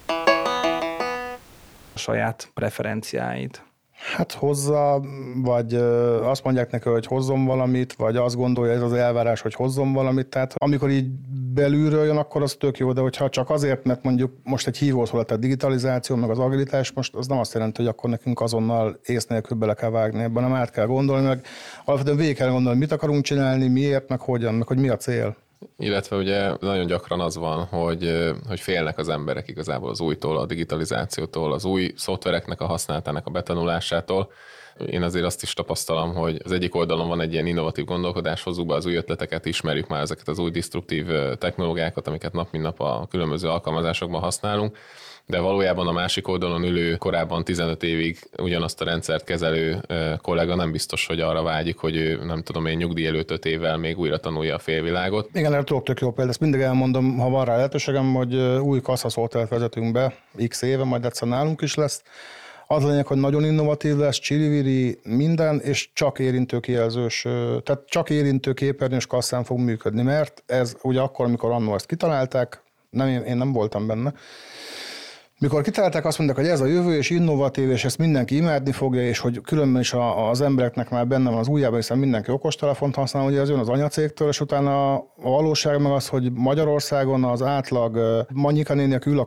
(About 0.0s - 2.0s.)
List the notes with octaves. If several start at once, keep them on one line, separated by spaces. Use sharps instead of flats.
E3
E3 C#5
B3
E3
E3
B3